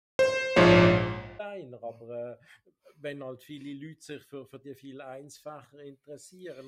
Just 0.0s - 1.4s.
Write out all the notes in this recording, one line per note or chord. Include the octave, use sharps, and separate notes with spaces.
C5
A#1 G#2 F3 C#5